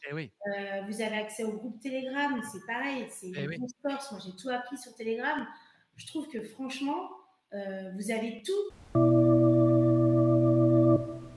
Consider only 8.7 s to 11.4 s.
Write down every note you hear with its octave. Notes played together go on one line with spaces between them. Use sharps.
B2 E4 D5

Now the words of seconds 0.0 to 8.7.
Et eh vous avez accès au groupe Telegram. C'est pareil. C'est eh une oui. Moi, j'ai tout appris sur Telegram je trouve que franchement, euh, vous avez tout